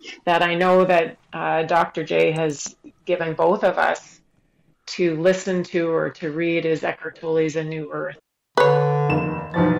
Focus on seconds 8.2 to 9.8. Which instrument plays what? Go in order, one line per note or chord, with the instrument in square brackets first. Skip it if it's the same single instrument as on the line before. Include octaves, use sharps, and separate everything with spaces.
[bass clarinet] D3 [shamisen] B4 C#5
[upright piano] F1 D#2 E7
[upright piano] B1 E2 A6 [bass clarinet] F3